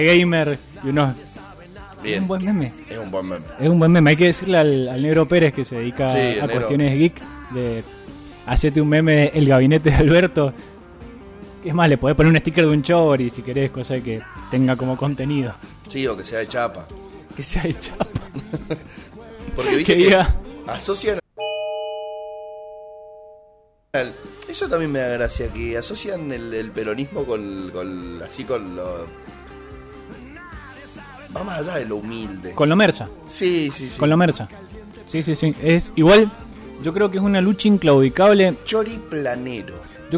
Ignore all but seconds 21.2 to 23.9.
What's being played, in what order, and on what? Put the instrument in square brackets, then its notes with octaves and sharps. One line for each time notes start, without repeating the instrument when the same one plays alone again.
[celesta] A4 D#5 G#5 D#7 F#7